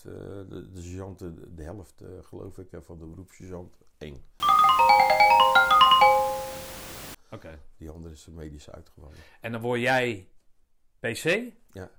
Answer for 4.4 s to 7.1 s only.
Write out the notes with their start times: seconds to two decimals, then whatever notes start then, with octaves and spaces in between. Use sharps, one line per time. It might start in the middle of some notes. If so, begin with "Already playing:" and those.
4.43 D6
4.49 G5 D#6
4.59 D#6
4.64 G5 C6
4.79 C5 A#5
4.89 G#5
4.94 C5
5.00 G5
5.10 D#5 G5
5.20 G#5
5.25 C5
5.30 A#5
5.40 C5 C6
5.55 G5 F6
5.71 G5 D#6
5.81 C6
5.86 G5
5.91 C6
6.01 C5 G#5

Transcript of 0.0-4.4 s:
Eh, de, de sergeanten, de helft eh, geloof ik, en van de beroepssergeant één.